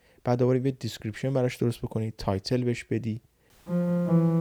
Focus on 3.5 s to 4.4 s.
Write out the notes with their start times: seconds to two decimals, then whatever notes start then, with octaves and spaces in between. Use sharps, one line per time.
3.68 F3
4.07 E3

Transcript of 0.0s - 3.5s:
بعد دوباره یه description براش درست بکنی title بهش بدی